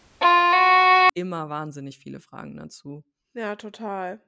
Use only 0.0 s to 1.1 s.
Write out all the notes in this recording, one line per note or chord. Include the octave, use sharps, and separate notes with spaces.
F4
F#4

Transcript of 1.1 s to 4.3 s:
immer wahnsinnig viele Fragen dazu. Ja, total.